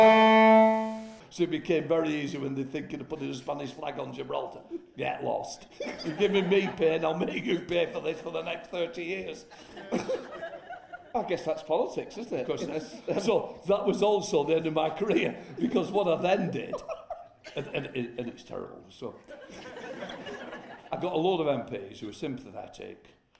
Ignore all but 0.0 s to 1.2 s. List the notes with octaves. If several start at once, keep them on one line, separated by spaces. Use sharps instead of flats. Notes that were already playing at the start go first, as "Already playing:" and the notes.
Already playing: A3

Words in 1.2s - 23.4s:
So it became very easy when they're thinking of putting a Spanish flag on Gibraltar. Get lost. You're giving me pain, I'll make you pay for this for the next 30 years. I guess that's politics, isn't it? Yes. so that was also the end of my career because what I then did, and, and, and it's terrible. So I got a lot of MPs who were sympathetic,